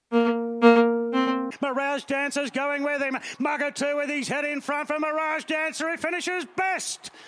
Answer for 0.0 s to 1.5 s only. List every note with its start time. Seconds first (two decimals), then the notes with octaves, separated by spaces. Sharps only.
0.12 A#3
0.62 A#3
1.13 C4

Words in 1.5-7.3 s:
Mirage Dancers going with him. Mugatoo with his head in front for Mirage Dancer. He finishes best.